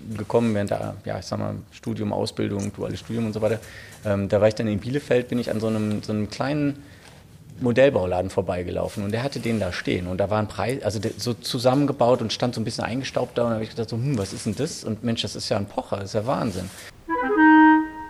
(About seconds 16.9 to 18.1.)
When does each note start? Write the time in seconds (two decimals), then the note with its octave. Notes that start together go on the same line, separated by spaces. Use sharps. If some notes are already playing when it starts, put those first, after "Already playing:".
17.09 E4
17.16 B4
17.22 C4
17.29 G#4
17.36 D#4